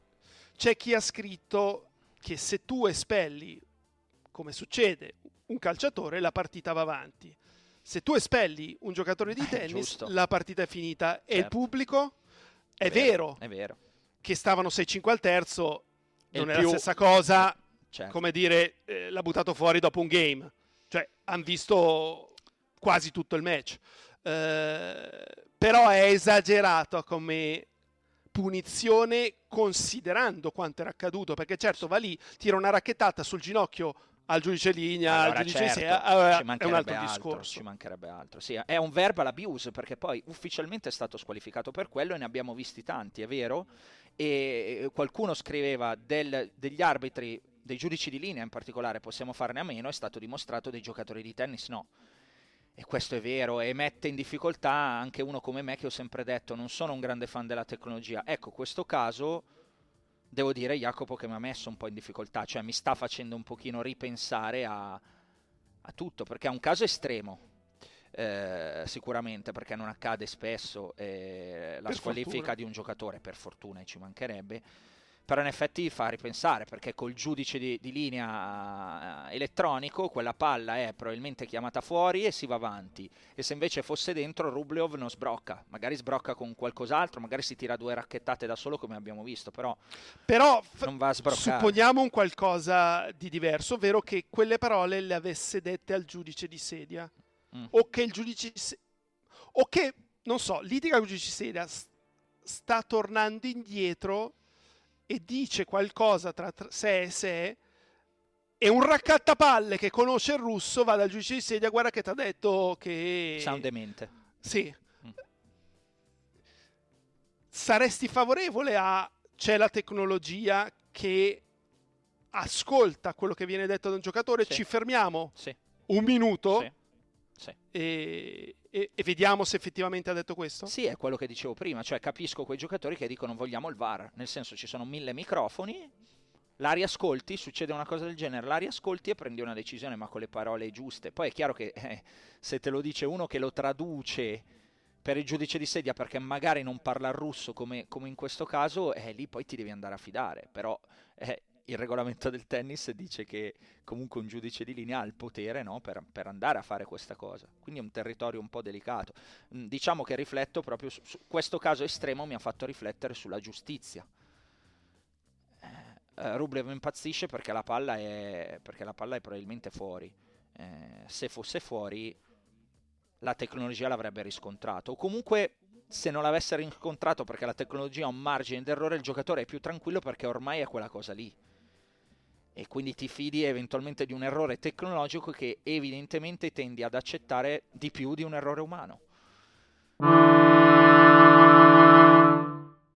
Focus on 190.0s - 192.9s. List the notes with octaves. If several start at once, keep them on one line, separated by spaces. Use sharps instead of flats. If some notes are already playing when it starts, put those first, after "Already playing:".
D3 E3